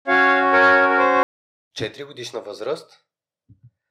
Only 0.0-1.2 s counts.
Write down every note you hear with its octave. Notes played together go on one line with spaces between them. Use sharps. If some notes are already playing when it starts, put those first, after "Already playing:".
C#4 F#4 C#5 F5
A#4 C#5
A#4
C5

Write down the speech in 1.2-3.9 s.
4 годишна възраст